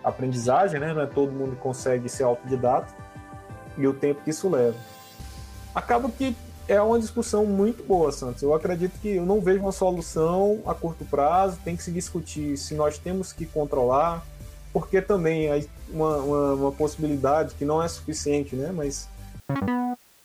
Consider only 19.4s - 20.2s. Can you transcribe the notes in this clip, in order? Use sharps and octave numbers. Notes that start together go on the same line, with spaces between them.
C#3
C#4
G2
B3